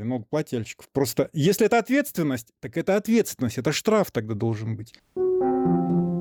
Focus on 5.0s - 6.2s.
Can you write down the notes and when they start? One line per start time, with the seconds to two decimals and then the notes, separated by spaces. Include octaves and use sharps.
5.16 F#4
5.41 C4
5.65 F3
5.90 F3